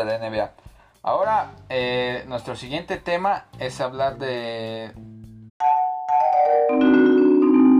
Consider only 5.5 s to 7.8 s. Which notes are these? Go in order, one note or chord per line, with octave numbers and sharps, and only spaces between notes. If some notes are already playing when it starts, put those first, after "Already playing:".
F#5 A5
F#5 A5
D#5 G5
D5 F#5
A#4 D5
C4 D#4
D4 F#4
D4 F#4
D4 F#4
D4
D4
C4 D#4
C4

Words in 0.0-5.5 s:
la NBA. Ahora, eh, nuestro siguiente tema es hablar de...